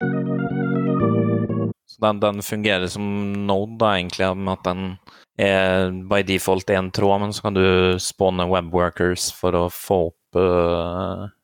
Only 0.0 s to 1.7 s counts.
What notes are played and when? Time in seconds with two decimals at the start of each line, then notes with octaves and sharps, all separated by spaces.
0.01 C#3 F#3 A#3 F#5
0.13 D#5
0.26 D#5
0.38 F5
0.50 C#3 F#3 A#3 F#5
0.63 F5
0.75 E5
0.87 D#5
1.00 A2 E3 G3 A#3 D5
1.49 A2 E3 G3 A#3 C#5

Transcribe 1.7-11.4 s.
så den, den, fungerer som Node, da, egentlig, med at den er by default én tråd, men så kan du spåne webworkers for å få opp uh,